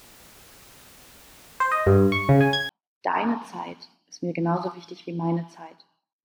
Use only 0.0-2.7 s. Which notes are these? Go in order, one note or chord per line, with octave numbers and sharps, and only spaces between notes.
C5
D#5
G2
C#6
C#3
G#5
G#6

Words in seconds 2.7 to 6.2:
deine Zeit ist mir genauso wichtig wie meine Zeit.